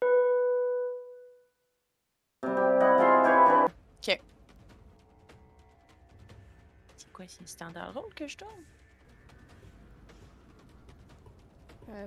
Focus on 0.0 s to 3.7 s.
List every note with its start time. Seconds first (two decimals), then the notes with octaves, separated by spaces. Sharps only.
0.02 B4
2.43 C3 G3
2.57 G4
2.80 E4 D#5 F#5
2.98 G#3 F4 E5 C6
3.24 E4 G4 B4 C#5
3.46 E3 D4 B4